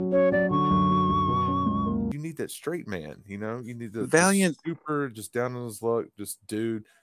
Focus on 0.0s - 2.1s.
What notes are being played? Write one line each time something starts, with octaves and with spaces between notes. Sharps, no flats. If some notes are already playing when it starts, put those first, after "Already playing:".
Already playing: F#3 C#4
C#4 C#5
F#3 D5
D3 C#6
F#2
F#3
F#2
B2
C#4
C#2
A#3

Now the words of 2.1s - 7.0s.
You need that straight man. You know, you need the the Valiant- super, just down on his luck, just dude